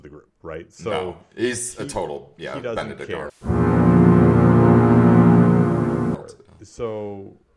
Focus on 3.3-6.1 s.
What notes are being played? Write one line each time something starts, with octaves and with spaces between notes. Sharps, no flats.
E2 A#2 D3 F3